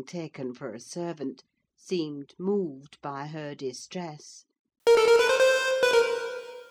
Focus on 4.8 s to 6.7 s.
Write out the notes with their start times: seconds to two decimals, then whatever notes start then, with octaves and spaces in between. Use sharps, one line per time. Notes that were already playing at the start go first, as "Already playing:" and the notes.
4.87 A#4
4.97 A4
5.08 A#4
5.19 B4
5.29 C5
5.40 C5
5.83 B4
5.93 A#4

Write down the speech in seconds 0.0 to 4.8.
taken for a servant, seemed moved by her distress;